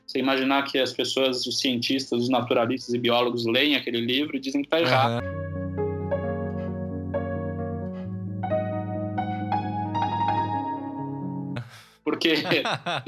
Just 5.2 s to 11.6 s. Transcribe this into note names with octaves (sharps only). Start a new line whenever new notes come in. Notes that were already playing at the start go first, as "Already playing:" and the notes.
Already playing: F#2 C#5
D#3
F#2
D#3 G#4
F#3
C#5
A#3
F#3
F#3
F#2
A#3 C#5
D#3
A#3
F#3
G#2
G#2
F#5
G#2 D#5
D#4
G#2
G#2 F#5
G#2
G#5
G#2
D#4
A#5
G#5
G#2 A#5
A#5
D#4 G#5
A#5
C#4
C#4
C#3
F#3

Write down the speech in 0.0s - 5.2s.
Você imaginar que as pessoas, os cientistas, os naturalistas e biólogos leem aquele livro e dizem que está errado.